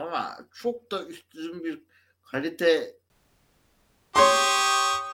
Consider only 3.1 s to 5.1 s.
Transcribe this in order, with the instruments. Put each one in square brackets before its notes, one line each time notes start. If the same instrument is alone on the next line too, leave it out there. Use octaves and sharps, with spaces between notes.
[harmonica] G4 C#6 D#6 [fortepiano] C#5 C6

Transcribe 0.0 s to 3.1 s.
ama çok da üst düzün bir kalite